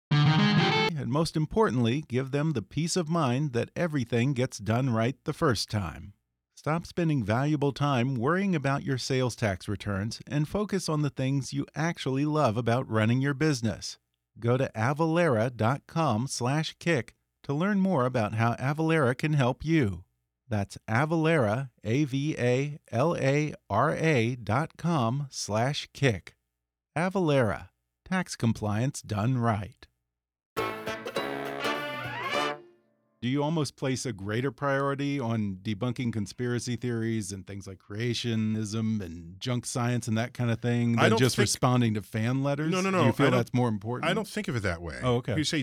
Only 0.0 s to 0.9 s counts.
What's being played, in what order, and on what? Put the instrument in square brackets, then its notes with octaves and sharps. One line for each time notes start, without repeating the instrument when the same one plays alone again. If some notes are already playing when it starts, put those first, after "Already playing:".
[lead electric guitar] D3
D#3
G#3
F3 G4
A4